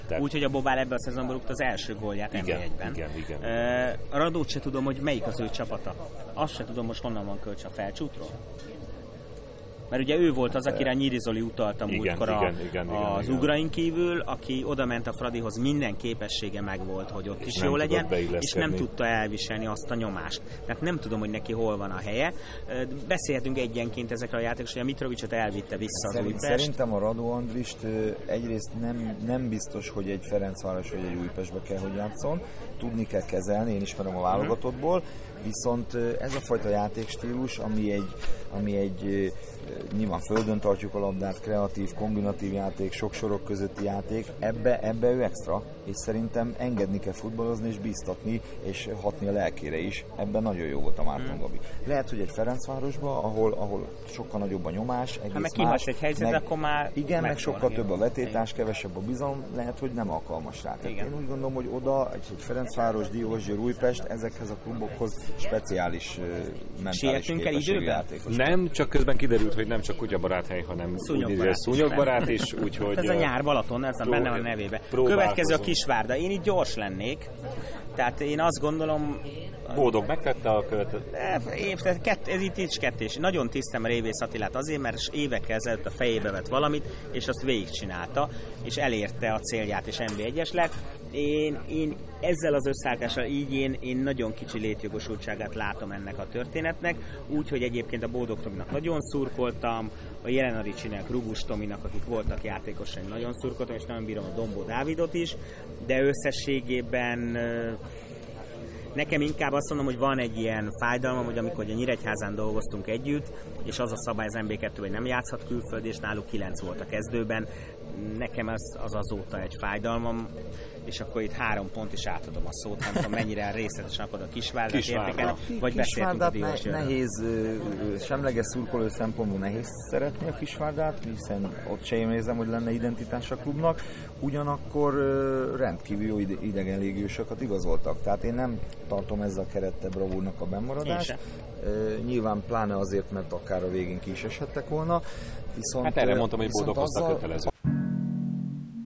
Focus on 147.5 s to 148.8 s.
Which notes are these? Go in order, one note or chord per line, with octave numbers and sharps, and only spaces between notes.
D3 F#3 A#3 C#4